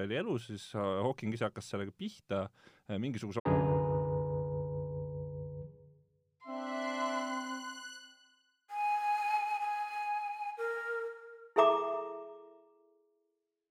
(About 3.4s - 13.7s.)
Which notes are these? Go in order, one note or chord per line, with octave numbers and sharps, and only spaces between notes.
C2 F#2 D3 G#4 B4 A#5
C4 D4 E5 C6 F#6
G#5
G#5
A#4
E4 G#4 A4 E5 A#5 D6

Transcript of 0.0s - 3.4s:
oli elus, siis äh, Hawking ise hakkas sellega pihta mingisuguse